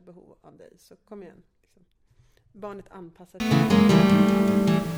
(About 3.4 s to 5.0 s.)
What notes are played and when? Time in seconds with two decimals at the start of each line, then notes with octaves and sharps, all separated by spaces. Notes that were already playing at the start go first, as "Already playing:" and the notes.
Already playing: A3 B3
3.51 C#3 E3
3.70 F#2 G#3 A#3
3.89 C#3 E3 G3 A3
4.10 G#2
4.28 E3
4.48 G#2
4.67 E3